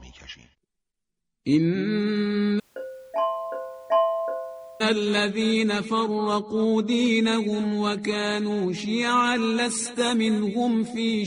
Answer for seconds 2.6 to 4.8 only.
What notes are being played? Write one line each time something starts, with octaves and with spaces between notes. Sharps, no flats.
C5
E5 A5 C6
C5
E5 A5 C6
C5